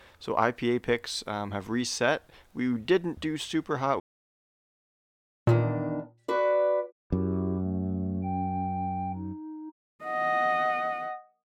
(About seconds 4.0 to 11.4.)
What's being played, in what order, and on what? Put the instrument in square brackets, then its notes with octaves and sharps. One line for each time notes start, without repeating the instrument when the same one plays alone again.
[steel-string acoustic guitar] E2 D#3 D4 [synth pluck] A#2
[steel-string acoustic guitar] F#4 B4 D5
[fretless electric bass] F#2 [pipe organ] E4 G4
[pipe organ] A3
C#4 G5
D#4
[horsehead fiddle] D#5 F#5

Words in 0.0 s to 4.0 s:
so IPA picks um, have reset. We didn't do super hot.